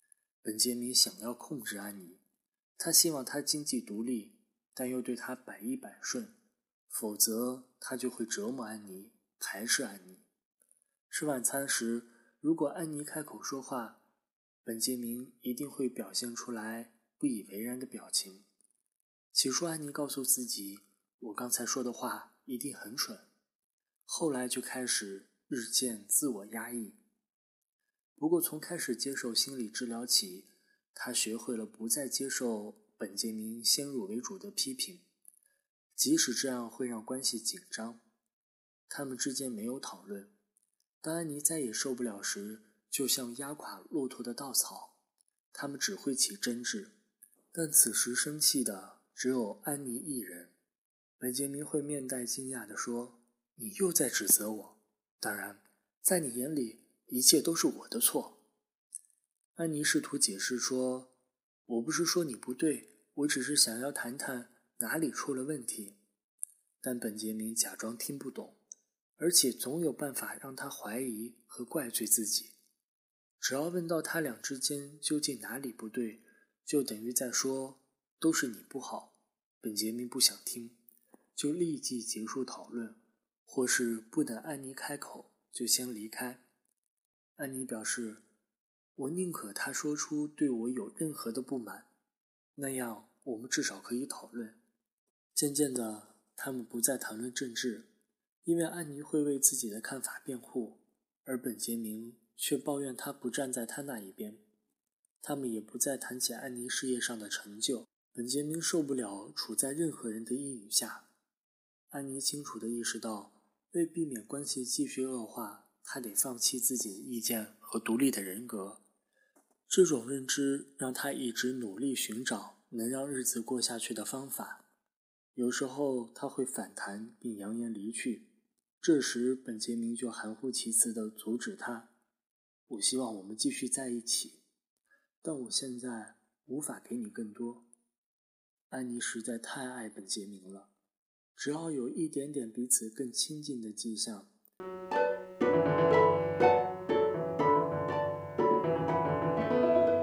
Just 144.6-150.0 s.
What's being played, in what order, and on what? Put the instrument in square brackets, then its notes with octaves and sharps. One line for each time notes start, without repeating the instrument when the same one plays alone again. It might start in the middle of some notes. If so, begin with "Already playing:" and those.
Already playing: [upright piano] F#3
[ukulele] B4 D5 A5
[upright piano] F#3 [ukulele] D4 F#4 B4
[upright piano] E3
D3
E3
[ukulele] A4 E5 B5
[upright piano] F#3 [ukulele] B4 D5 F#5 A5
[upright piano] F#3 [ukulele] E4 A4 D5
[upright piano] E3
[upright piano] D3 [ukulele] D4 A4 E5 B5
[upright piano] E3
D3
[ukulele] F#4 D5 A5
[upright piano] F#3 [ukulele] A4 D5 B5
[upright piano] F#3
E3
E3
[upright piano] E3 [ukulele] B4 F#5 B5
[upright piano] D3
E3
[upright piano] A3 [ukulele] E4 A4 E5
[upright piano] B3
E4
E4
[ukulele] B4